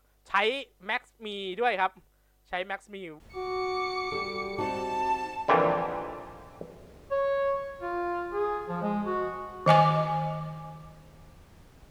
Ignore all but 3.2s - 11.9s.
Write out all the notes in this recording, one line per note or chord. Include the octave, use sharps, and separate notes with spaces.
F#4 D6 C#7
G3 G4 A4
C4 D#4 F#4 A5
F2 A#2 D3 E3 G3
C#5
F4
G#4
F3
G#3
F#4
D#3 D#5 G#5 D6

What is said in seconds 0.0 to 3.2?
ใช้ Max มีด้วยครับ ใช้ Max มี